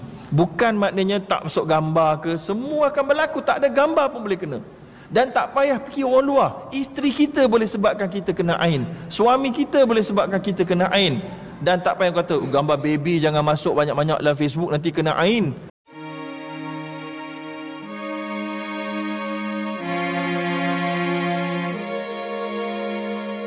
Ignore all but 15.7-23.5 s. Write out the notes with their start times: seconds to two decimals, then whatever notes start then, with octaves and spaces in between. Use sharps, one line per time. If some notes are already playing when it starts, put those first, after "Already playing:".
15.91 D#3 C#4 A#4
17.87 G#3 D#4 C#5
19.81 F3 C#4 F4
21.77 G#3 F4 A#4 C#5